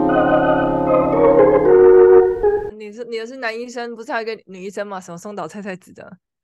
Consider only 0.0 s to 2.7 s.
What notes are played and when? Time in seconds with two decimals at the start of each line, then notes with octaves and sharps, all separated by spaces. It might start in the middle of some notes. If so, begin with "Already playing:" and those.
Already playing: C#3 F3 C4 D#4
0.09 D#5 F#5
0.87 C5 D#5
1.12 A#4 C#5
1.31 A#4
1.39 G#4 C5
1.65 F#4 A#4
2.43 G#4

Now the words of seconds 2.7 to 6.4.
你是你的是男医生，不是还有一个女医生嘛？什么松岛菜菜子的